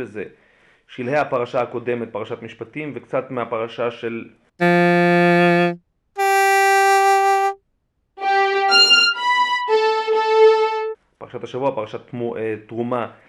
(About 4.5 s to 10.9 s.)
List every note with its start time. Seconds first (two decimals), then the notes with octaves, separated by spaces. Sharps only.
4.61 F3
6.18 G4
8.23 G4
8.71 F6
9.17 B5
9.71 A4
10.13 A4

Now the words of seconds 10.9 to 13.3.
פרשת השבוע, פרשת אה, תרומה,